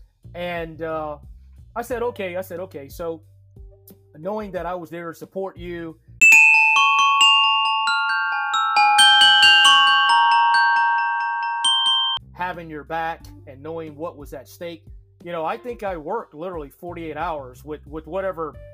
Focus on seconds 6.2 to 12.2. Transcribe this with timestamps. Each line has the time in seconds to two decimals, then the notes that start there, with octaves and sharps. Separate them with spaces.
6.21 E7
6.32 A5 D#7
6.54 A5
6.76 C#6
6.99 C#6
7.21 A5 F7
7.44 A5
7.65 A5
7.87 F6
8.09 G6
8.32 G#5
8.54 E6
8.76 G#5
8.98 G6 G7
9.21 G6 F#7
9.43 G6 F7
9.65 C#6 F#7
9.87 G6
10.09 A#5
10.32 A#5
10.54 G6
10.76 A#5
10.98 A#5
11.20 A#5
11.43 A#5
11.65 C6 G7
11.86 C6 G7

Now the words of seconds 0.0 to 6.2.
And uh, I said, okay, I said, okay. So knowing that I was there to support you,